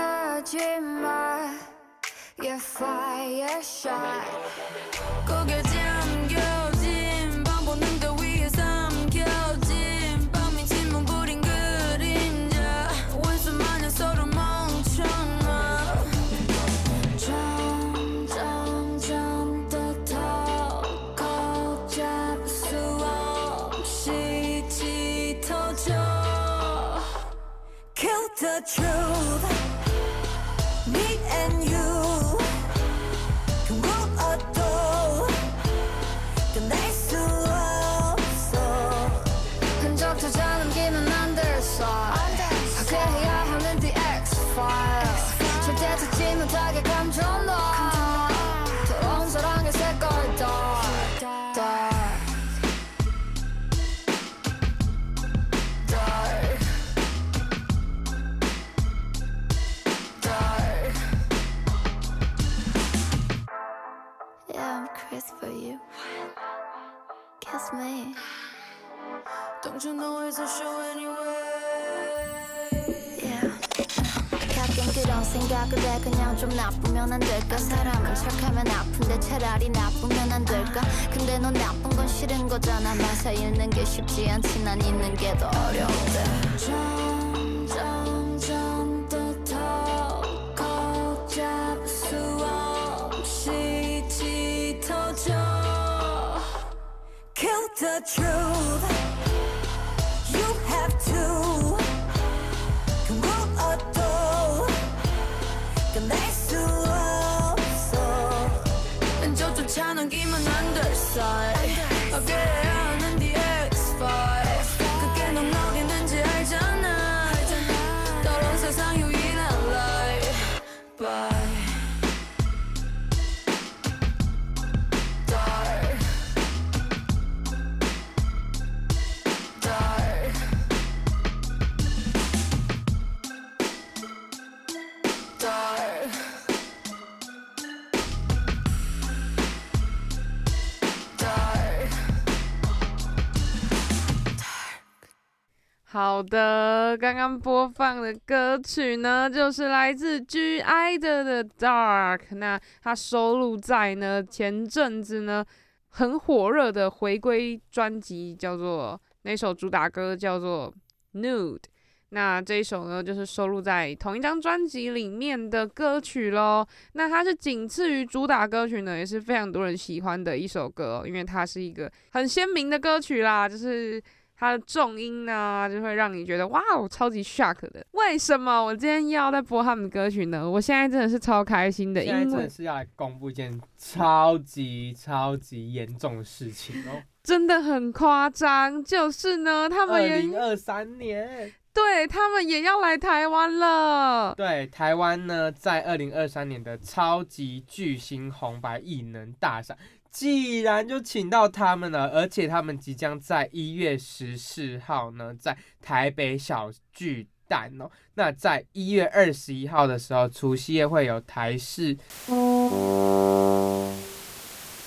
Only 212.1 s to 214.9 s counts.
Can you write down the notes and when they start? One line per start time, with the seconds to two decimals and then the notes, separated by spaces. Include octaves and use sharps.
212.29 B3
212.71 G2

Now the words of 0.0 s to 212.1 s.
Yeah fire shot 고개 잠겨진 방 보는 거 위에 삼켜진 밤이 침묵 부린 그림자. 원수 마냥 서로 멍청아. 점점점 더턱 잡을 수 없이 짙어져. Kill the truth 나쁘면 안 될까? 사람은 착하면 아픈데 차라리 나쁘면 안 될까? 근데 넌 나쁜 건 싫은 거잖아. 맞아 잃는 게 쉽지 않지. 난 있는 게 더 어려운데. the truth 的，刚刚播放的歌曲呢，就是来自 G.I 的的 Dark。那它收录在呢前阵子呢很火热的回归专辑，叫做那首主打歌叫做 Nude。那这一首呢，就是收录在同一张专辑里面的歌曲喽。那它是仅次于主打歌曲呢，也是非常多人喜欢的一首歌哦、因为它是一个很鲜明的歌曲啦，就是 它的重音呢，就会让你觉得哇，我超级 shock 的。为什么我今天要在播他们的歌曲呢？我现在真的是超开心的，因为真的是要来公布一件超级超级严重的事情哦。真的很夸张，就是呢，他二们二零二三年，对他们也要来台湾了。对台湾呢，在二零二三年的超级巨星红白艺能大赏，既然就请到他们了，而且他们即将在一月十四号呢，在台北小巨蛋哦，那在一月二十一号的时候，除夕夜会有台视